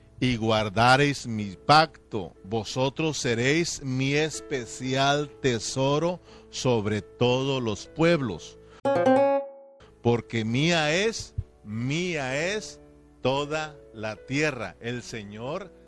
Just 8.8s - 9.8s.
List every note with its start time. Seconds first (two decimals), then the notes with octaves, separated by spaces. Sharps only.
8.85 C#4
8.95 F3
9.06 C4
9.16 C#4